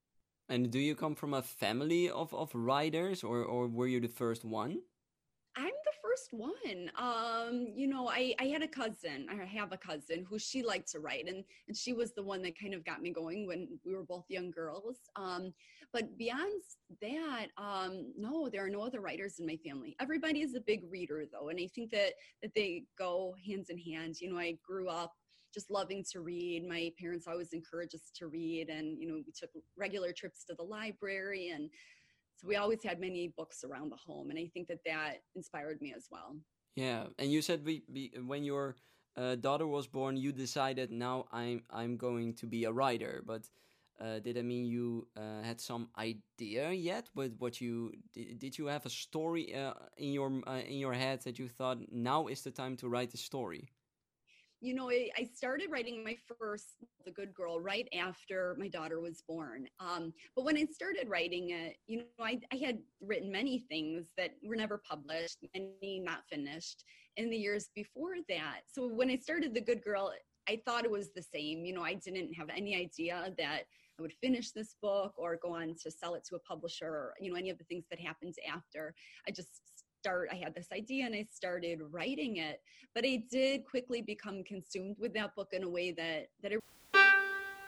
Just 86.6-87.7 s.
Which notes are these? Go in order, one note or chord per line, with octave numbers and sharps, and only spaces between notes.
G4